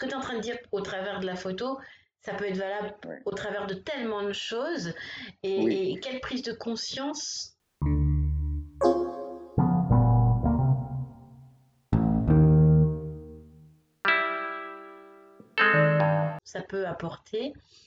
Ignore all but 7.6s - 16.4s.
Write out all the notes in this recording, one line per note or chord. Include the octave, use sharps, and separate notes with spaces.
D2 D3
C4 F4 G#4 C5 C#5
C#3 F3 A#3 B3
F#1 A#2 G3 B3
D2 A#3
C3
A1
D#2 D#3
G3 E4
G#3 C4 A4
D#3 D5
G2